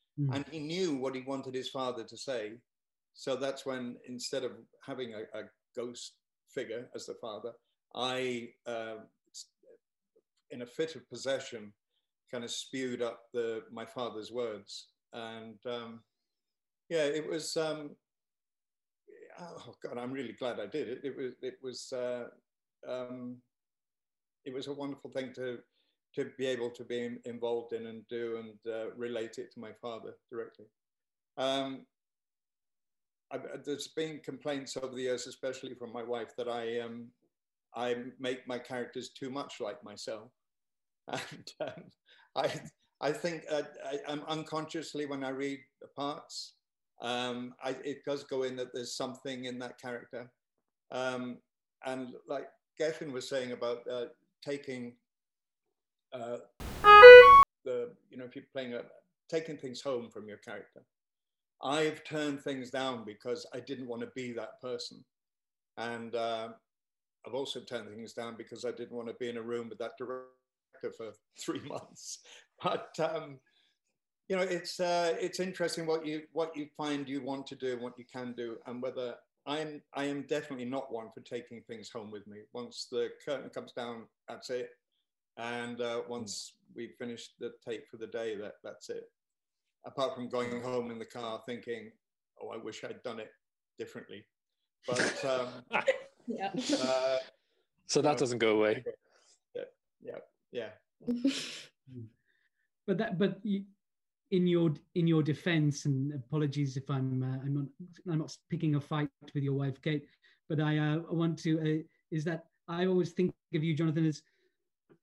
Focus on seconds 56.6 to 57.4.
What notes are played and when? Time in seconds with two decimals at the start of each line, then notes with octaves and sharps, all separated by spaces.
56.85 G#4
57.02 B4
57.22 C#6